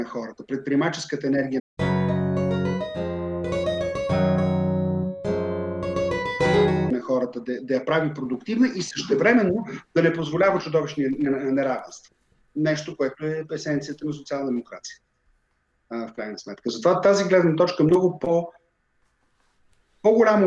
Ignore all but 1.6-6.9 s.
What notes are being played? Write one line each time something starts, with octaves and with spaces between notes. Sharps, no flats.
F#2 C#3 F#3 B4
D#5
C#5
A#4
B4
D#5
F2 F3 G#3
B4
C#5
D#5
C#5
C#5
F#2 D#3 F#3 C#5
C#5
F#2 F3 G#3
C#5
C#5
B4
B4
F2 D#3 F#3 B4
G#4
F#4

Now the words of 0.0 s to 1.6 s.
на хората, предприемаческата енергия